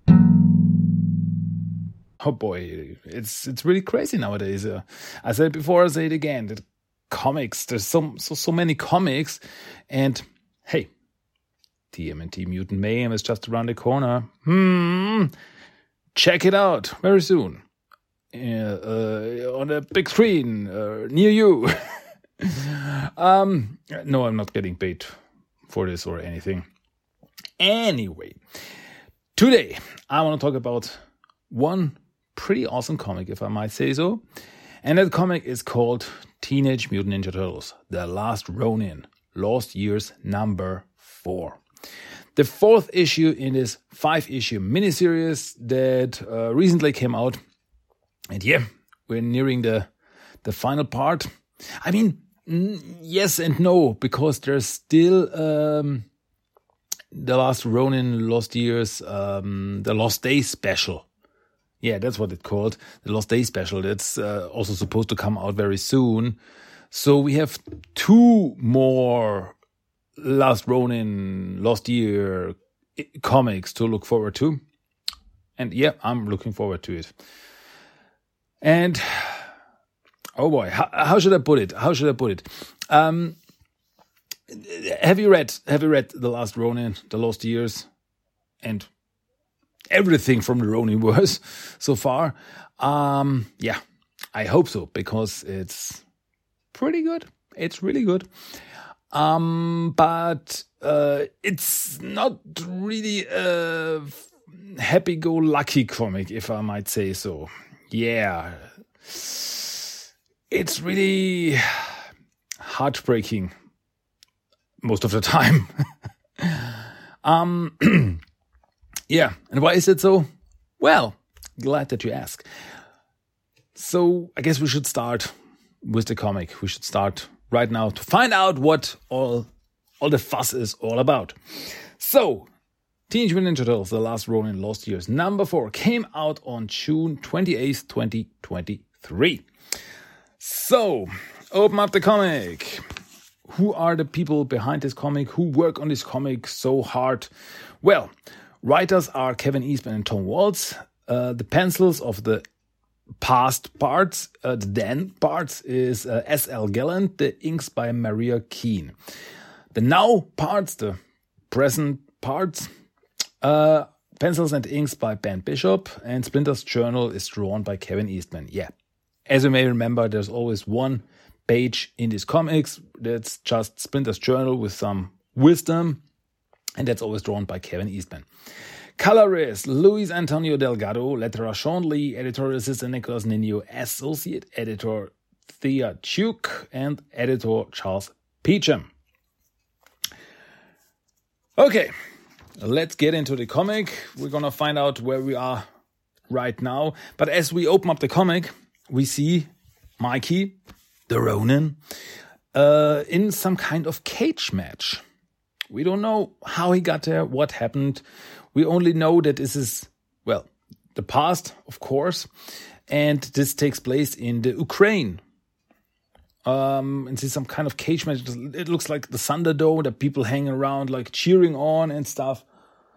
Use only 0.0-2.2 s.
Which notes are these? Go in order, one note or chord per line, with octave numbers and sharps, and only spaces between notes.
G#2 E3 F#3 A#3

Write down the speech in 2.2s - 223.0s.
Oh boy, it's it's really crazy nowadays. Uh, I said it before, I say it again. Comics, there's so so so many comics, and hey, TMNT Mutant Mayhem is just around the corner. Hmm, check it out very soon. Uh, uh, on a big screen uh, near you. um, no, I'm not getting paid for this or anything. Anyway, today I want to talk about one pretty awesome comic, if I might say so. And that comic is called Teenage Mutant Ninja Turtles The Last Ronin, Lost Years number four. The fourth issue in this five issue miniseries that uh, recently came out. And yeah, we're nearing the, the final part. I mean, yes and no, because there's still um, the last Ronin Lost Years, um, the Lost Day special. Yeah, that's what it's called, the Lost Day special. That's uh, also supposed to come out very soon. So we have two more Last Ronin Lost Year comics to look forward to. And yeah, I'm looking forward to it. And oh boy, how, how, should I put it? How should I put it? Um, have you read Have you read the last Ronin, the Lost Years, and everything from the Ronin verse so far? Um, yeah, I hope so because it's pretty good. It's really good. Um, but uh, it's not really a happy-go-lucky comic, if I might say so. Yeah it's really heartbreaking most of the time. um, yeah, and why is it so? Well, glad that you ask. So I guess we should start with the comic. We should start right now to find out what all all the fuss is all about. So, Teenage Mutant Ninja Turtles: The Last Ronin Lost Years number four came out on June twenty eighth, twenty twenty three. So, open up the comic. Who are the people behind this comic? Who work on this comic so hard? Well, writers are Kevin Eastman and Tom Waltz. Uh, the pencils of the past parts, uh, the then parts, is uh, S.L. Gallant. The inks by Maria Keane. The now parts, the present parts, uh, pencils and inks by Ben Bishop. And Splinter's Journal is drawn by Kevin Eastman. Yeah, as you may remember, there's always one page in these comics that's just Splinter's journal with some wisdom, and that's always drawn by Kevin Eastman. Colorist Luis Antonio Delgado, letterer Shawn Lee, editorial assistant Nicholas Nino, associate editor Thea Tuke, and editor Charles Peacham. Okay, let's get into the comic. We're gonna find out where we are right now. But as we open up the comic, we see Mikey, the Ronin, uh, in some kind of cage match. We don't know how he got there, what happened. We only know that this is, well, the past, of course, and this takes place in the Ukraine. Um, and see some kind of cage match. It looks like the Thunderdome that people hang around, like cheering on and stuff.